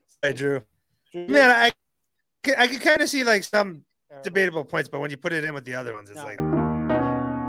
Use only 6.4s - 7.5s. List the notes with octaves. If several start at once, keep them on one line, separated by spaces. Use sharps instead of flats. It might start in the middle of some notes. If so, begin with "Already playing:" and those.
Already playing: D#2 D#3 G4
D#2 D#3
B2 D#4
C#4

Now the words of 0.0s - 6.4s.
I drew. Drew, Man, I I can kind of see like some debatable points, but when you put it in with the other ones, it's No, like,